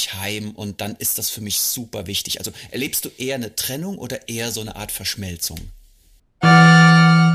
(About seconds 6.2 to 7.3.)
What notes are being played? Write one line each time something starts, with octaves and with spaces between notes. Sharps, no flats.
E3 D5 F#5 F6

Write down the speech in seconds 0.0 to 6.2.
ich heim und dann ist das für mich super wichtig. Also erlebst du eher eine Trennung oder eher so eine Art Verschmelzung?